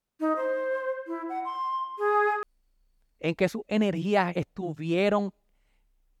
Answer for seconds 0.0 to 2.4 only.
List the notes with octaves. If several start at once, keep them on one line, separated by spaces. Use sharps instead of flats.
D#4
C5
E4
F#5
C6
G#4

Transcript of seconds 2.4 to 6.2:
¿En qué sus energías estuvieron